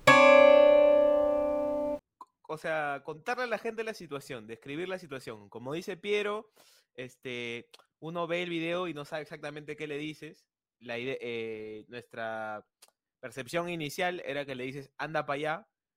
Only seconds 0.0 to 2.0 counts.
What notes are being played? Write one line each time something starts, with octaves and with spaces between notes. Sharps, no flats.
C4 D4 C#5